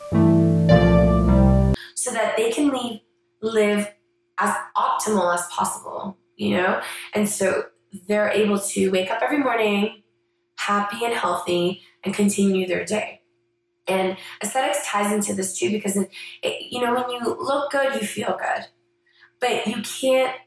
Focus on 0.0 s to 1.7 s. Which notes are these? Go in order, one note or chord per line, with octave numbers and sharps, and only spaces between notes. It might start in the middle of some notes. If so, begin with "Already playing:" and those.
Already playing: D5
G2 E3 A3
C2 A#2 F3 A3 D5
C2 C3 G3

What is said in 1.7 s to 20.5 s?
so that they can leave, live as optimal as possible, you know? And so they're able to wake up every morning happy and healthy and continue their day. And aesthetics ties into this too because, it, you know, when you look good, you feel good. But you can't